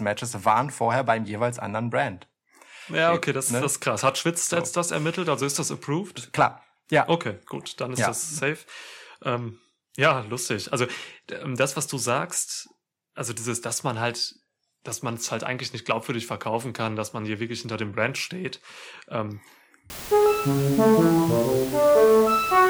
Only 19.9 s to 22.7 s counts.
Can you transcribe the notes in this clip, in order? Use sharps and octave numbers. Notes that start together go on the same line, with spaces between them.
G#4
E6
C#3
A3
E3
A#2
C3
D4
A3
E6
F#4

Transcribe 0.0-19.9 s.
Matches waren vorher beim jeweils anderen Brand. Ja, okay, das, Ne? das ist krass. Hat Schwitz jetzt das ermittelt? Also ist das approved? Klar. Ja. Okay, gut, dann ist Ja. das safe. Ähm, ja, lustig. Also ähm, das, was du sagst, also dieses, dass man halt, dass man es halt eigentlich nicht glaubwürdig verkaufen kann, dass man hier wirklich hinter dem Brand steht, ähm,